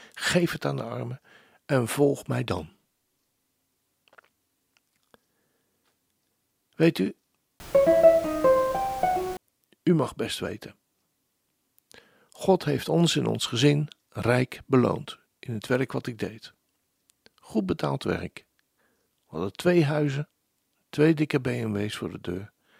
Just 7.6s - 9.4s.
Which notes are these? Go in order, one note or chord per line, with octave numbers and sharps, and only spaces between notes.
C#5
E4
E5
D#4
C5
G5
F#5
F#4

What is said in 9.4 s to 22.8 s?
u mag best weten. God heeft ons in ons gezin rijk beloond in het werk wat ik deed. Goed betaald werk. We hadden twee huizen, twee dikke BMW's voor de deur